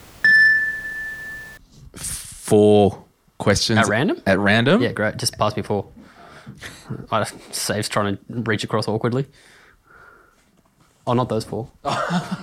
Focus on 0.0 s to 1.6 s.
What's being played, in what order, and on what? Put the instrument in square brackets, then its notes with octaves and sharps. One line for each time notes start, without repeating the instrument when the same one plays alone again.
[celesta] A6